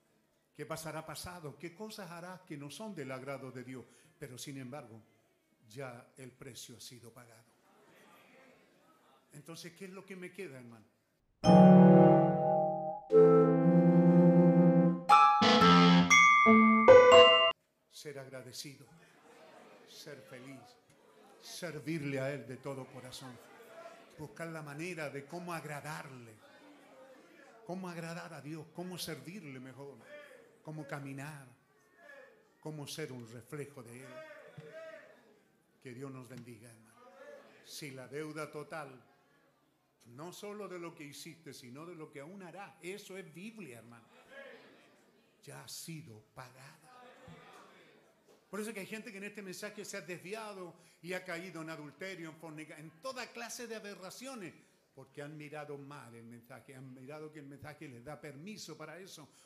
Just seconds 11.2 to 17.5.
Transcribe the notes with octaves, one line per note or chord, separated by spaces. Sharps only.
D3 E3 F#3 D#5 G5 G#5
E3 C4 A4
F3
G#5 D6 E6
A3 B3
F2 A4
D6 C7 C#7
A3
B4
E5 C6 F7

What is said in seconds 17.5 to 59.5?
Ser agradecido, ser feliz, servirle a Él de todo corazón, buscar la manera de cómo agradarle, cómo agradar a Dios, cómo servirle mejor, cómo caminar, cómo ser un reflejo de Él. Que Dios nos bendiga, hermano. Si la deuda total, no solo de lo que hiciste, sino de lo que aún hará, eso es Biblia, hermano. Ya ha sido pagada. Por eso que hay gente que en este mensaje se ha desviado y ha caído en adulterio, en fornicación, en toda clase de aberraciones, porque han mirado mal el mensaje, han mirado que el mensaje les da permiso para eso.